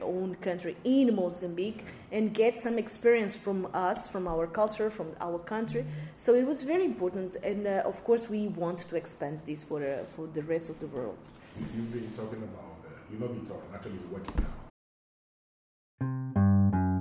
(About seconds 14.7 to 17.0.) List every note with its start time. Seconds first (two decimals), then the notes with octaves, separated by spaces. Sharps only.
16.01 C3
16.36 G2
16.73 F#2